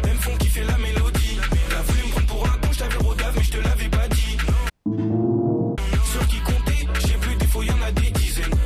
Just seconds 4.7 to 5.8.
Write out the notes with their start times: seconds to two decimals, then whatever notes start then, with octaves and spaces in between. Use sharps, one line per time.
4.86 A2
4.98 A2
5.10 A#2
5.22 C3
5.34 C#3
5.46 D#3
5.58 F3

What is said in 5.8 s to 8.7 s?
Sur qui compter, j'ai plus des fois, y'en a des dizaines.